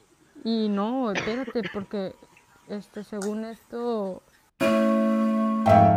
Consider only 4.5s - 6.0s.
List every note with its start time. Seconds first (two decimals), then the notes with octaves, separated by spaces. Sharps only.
4.61 A3 C#4 E4
5.66 F2 G#2 E5 G5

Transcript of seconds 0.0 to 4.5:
Y no, espérate, porque este, según esto,